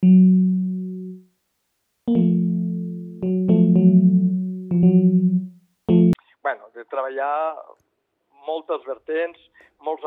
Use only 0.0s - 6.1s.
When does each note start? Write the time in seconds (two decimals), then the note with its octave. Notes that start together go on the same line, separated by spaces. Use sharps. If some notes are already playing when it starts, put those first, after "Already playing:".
0.03 F#3
2.08 A#3
2.15 F3 A3
3.23 F#3
3.48 F3 A3
3.76 F#3
4.71 F3
4.83 F#3
5.89 F3 A3